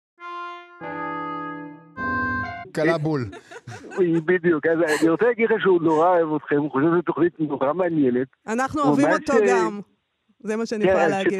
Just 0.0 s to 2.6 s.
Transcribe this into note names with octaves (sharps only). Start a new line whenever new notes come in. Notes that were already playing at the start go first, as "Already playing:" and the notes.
F4
E3 D4 G#4
A1 E2 G2 C5
F5 F#5 C7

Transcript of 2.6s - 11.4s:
קלע בול. בדיוק, אז אני רוצה להגיד לך שהוא נורא אוהב אתכם, הוא חושב שזו תוכנית נורא מעניינת. אנחנו אוהבים אותו אה, גם. זה מה שאני יכולה כן, להגיד.